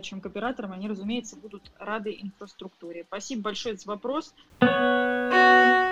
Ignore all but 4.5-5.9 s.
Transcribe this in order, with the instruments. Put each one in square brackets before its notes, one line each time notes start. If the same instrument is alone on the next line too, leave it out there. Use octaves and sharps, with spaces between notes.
[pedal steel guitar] B3 C#5
[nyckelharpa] F#4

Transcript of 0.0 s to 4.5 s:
чем к операторам. Они, разумеется, будут рады инфраструктуре. Спасибо большое за вопрос.